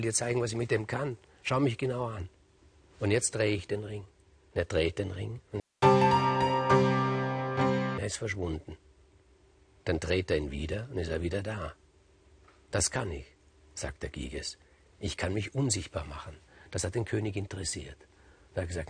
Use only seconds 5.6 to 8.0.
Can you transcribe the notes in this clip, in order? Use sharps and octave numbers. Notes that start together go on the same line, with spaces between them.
C3 G3 C4 A5
A5
A#5
A#5
C3 G3 C4 D6
C3 G3 C4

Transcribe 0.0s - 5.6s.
dir zeigen, was ich mit dem kann. Schau mich genau an. Und jetzt drehe ich den Ring. Und er dreht den Ring und